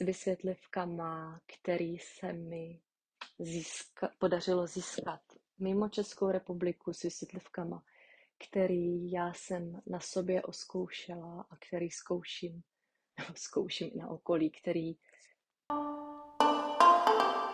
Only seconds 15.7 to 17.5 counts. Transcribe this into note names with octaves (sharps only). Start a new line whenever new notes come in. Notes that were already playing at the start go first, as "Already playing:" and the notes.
Already playing: D4
D4
F4
A4
G4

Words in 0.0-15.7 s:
vysvětlivkama, který se mi získa, podařilo získat mimo Českou republiku s vysvětlivkama, který já jsem na sobě oskoušela a který zkouším, nebo zkouším na okolí, který